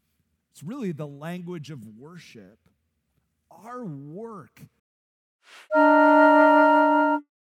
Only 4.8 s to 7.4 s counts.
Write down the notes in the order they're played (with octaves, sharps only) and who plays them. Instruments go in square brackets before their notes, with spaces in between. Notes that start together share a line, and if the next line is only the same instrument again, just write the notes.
[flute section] D4 D#5 A#5 F6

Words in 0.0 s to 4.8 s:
It's really the language of worship. Our work